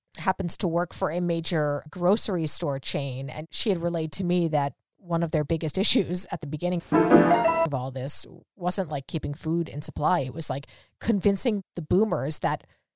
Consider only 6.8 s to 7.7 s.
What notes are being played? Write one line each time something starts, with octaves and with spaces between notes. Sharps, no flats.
D#3 F3 E4 F4 A4
E3 F3 A3 B3 D4
F5 A#5
E5 B5